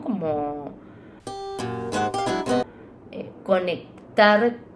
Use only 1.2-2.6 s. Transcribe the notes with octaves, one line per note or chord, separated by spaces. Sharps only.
G4
F#2 A#2
D#2 G#2 G#3 C5 F#5
G4 F5
F#3 G#3 D4 E4
C3 G#3 B3 D#5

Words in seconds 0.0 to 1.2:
Como